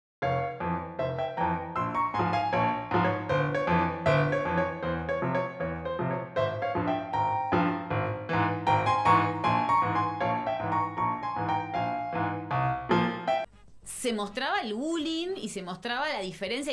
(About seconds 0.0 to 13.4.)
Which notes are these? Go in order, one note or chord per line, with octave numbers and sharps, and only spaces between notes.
F1 C#5 F5
F2 E3
F1 C5 E5
E5 G5
F2 E3 G5 A#5
A#1 C6 E6
A#5 C#6
G#2 G#5 C6
F3
F5 G#5
A#1 C#5
G#2 F3
C#5
G1 C5
C#5
F2 E3
G1 C5 E5
C#5
F2 E3
C#5
E2 C5
C#5
C3 F3
C#5
E2 C#5
C5
C3 F3
C#5
G#1 C5 E5
C#5 F5
G2 F3
E5 G5
G#1 G5 A#5
G2 F3
G#1
G#2 E3
G#1 G5 A#5
G#5 C6
G#2 E3 A#5 C#6
A#1 G#5 C6
A#5 C#6
G#2 E3
G#5 C6
A#1 C#5 F5
E5 G5
G#2 E3
A#5 C#6
A#1 A#5 C#6
G#5 C6
G#2 E3
G5 A#5
A#1 F5 G#5
G#2 E3
C2
A#2 F3
E5 G5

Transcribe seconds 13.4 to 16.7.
se mostraba el bullying y se mostraba la diferencia.